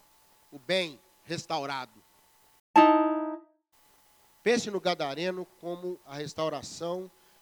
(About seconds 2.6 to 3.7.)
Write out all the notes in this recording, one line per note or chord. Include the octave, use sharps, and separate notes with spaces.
D#4 E4 A5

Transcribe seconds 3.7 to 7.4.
Pense no Gadareno como a restauração